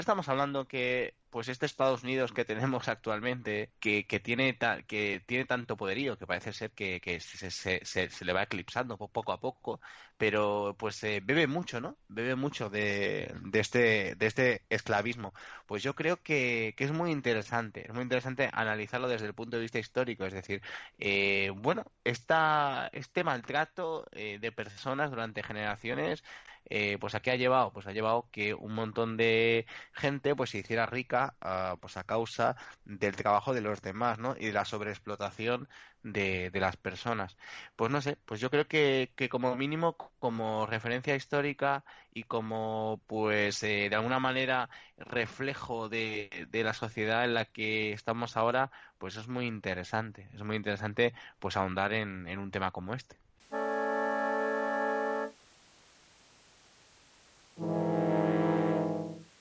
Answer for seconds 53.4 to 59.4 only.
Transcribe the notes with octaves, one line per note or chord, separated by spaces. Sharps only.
A3 C#4 A4 D5 G#5
G#2 D#3 E3